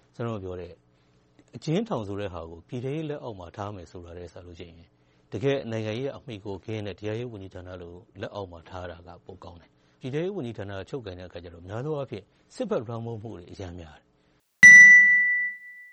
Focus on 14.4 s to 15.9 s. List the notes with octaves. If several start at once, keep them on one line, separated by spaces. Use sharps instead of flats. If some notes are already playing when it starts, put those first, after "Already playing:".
B6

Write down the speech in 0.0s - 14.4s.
စောကပြောတဲ့အကျဉ်းထောင်ဆိုတဲ့ဟာကို ပြည်ထဲရေးလက်အောက်မှာ ထားမယ်ဆိုတာထက်စာရင်တကယ့်နိုင်ငံရေးအရအမှီအခိုကင်းတဲ့တရားရေးဝန်ကြီးဌာနလက်အောက်မှာထားတာကပိုကောင်းတယ်။ပြည်ထဲရေးဝန်ကြီးဌာနကချုပ်ကိုင်တဲ့အခါကြတော့များသောအားဖြင့်စစ်ဘက်လွှမ်းမိုးမှုတွေအရမ်းများတယ်။